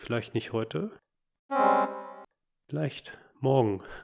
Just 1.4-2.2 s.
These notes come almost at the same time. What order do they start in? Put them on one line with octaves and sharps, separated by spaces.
C#4 C4 G#3 G3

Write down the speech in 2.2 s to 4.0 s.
vielleicht morgen